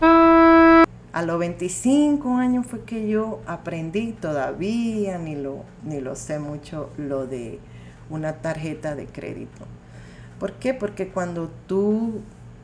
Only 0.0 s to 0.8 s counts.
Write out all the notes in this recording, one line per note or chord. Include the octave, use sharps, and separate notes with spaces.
E4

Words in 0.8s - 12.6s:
a los 25 años fue que yo aprendí, todavía ni lo, ni lo sé mucho, lo de una tarjeta de crédito. ¿Por qué? Porque cuando tú,